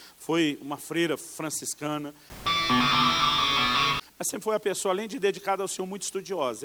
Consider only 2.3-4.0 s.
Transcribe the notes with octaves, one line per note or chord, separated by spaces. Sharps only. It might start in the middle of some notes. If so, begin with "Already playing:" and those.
E3
B2
C#3
D3
E3
D3
C#3
B2
C#3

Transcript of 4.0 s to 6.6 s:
mas sempre foi uma pessoa, além de dedicada ao Senhor, muito estudiosa.